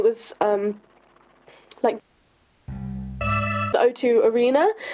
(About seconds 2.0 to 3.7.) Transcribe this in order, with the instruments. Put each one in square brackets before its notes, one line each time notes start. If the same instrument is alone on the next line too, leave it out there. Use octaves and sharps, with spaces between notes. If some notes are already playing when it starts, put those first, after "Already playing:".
[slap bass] C2 G3
[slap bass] G#2 [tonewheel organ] D5 E5 E6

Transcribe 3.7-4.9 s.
the O2 Arena,